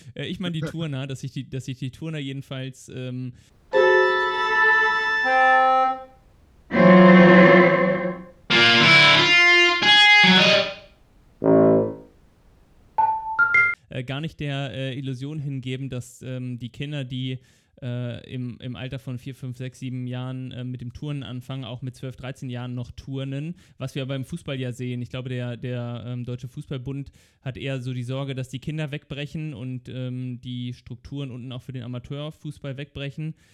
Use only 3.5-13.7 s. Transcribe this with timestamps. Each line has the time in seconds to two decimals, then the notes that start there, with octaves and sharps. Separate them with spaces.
3.73 F#4 G#4 A4 C5 A5 B5
5.25 C4
6.71 E3 F#3 C4 F4 C5 C#5
8.51 A#3 F4
8.81 D3 E4
9.17 F4
9.83 G#4
10.24 F#3
10.38 G3 D#5
11.42 A1
12.98 A5
13.39 F6
13.54 C7